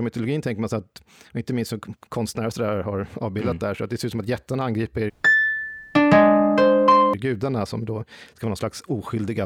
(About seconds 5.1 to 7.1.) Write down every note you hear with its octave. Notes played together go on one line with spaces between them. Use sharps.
A6
D4
G#3
C5
C6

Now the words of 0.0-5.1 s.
mytologin tänker man så att, inte minst konstnärer så där har avbildat mm. där, så att det ser ut som att jättarna angriper